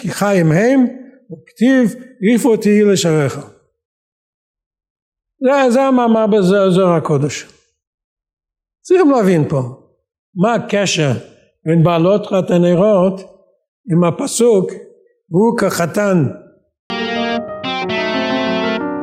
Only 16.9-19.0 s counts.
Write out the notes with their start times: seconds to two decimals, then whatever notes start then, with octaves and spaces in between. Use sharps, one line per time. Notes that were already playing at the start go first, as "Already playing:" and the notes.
Already playing: F#3 G3 A#3 A4
17.00 A4
17.16 D#5
17.32 D#5
17.48 D#5
17.65 F#3 C4
17.82 F#3
17.90 A3
17.97 D#4
18.14 C4
18.30 C4
18.47 F#3
18.63 A#4
18.80 D4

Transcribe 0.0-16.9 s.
כי חיים הם וכתיב איפה תהי לשעריך. זה, זה המאמר בזוהר הקודש. צריכים להבין פה מה הקשר בין בעלות חת הנרות עם הפסוק והוא כחתן